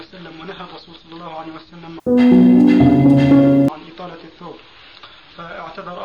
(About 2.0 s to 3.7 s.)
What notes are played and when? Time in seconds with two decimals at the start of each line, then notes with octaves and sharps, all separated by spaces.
2.06 B3
2.31 F#3
2.56 D4
2.80 C#3
3.05 C#4
3.31 C#4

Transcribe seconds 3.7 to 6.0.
عن إطالة الثوب فاعتذر